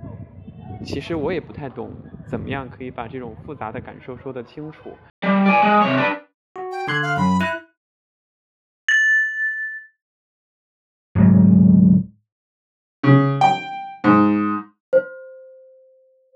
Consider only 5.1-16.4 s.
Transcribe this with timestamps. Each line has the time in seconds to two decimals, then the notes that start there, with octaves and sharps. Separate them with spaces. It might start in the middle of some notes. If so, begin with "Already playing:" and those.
5.23 G3
5.46 D5 G#5
5.63 G#3
5.82 C3 C#5
5.97 D4 B4
6.56 F#4
6.72 G5
6.87 D3 C6 F#6 G#6
7.02 F5
7.17 F#2 B5
7.41 E4 F#6
8.88 A6
11.15 D1 G#2 F#3
13.03 C#3
13.41 G5
14.04 G#2
14.93 C5